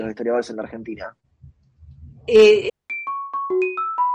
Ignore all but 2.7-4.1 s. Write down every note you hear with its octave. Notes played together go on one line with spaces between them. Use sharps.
D7
C#6
C#6
F#4
D#7
E6
B5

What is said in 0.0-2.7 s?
los historiadores en la Argentina. Eh,